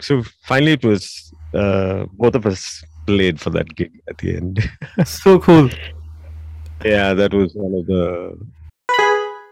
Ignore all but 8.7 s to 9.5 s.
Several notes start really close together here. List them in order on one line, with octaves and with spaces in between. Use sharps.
B4 B5 G#4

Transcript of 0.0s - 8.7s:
So finally, it was uh, both of us played for that gig at the end. So cool. yeah, that was one of the